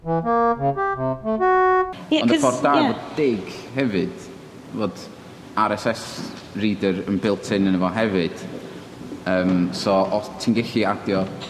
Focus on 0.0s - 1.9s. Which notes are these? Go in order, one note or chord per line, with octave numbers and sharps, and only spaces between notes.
E3
A#3
C#3
G4
C3
A3
F#4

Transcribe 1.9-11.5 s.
Yeah, ond y ffordd da yeah. fod dig hefyd fod RSS reader yn built-in yn efo hefyd. Um, so os ti'n gallu adio